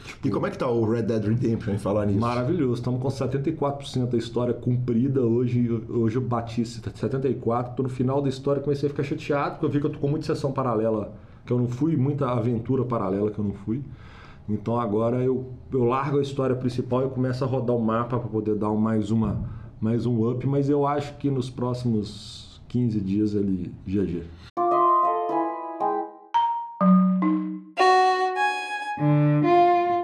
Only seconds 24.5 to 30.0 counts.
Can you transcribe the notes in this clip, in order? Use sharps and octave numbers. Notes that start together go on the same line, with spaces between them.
F4 D6
D#5 E5 C6
A4 D#5 F5
E4 B4 G#5
G#3 G5
A#5
F#3
D#4
F#4
G#5
D3
F4